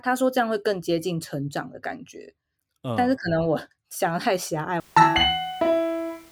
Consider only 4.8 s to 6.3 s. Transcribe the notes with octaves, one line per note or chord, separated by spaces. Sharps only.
E3 A5 E6 A#6
F#5 C7 F#7
E4